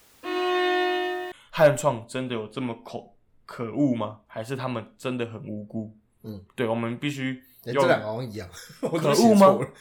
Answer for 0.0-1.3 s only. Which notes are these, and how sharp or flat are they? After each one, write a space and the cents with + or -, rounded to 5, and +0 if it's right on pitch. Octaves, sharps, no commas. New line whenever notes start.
D#4 +20 F#4 -40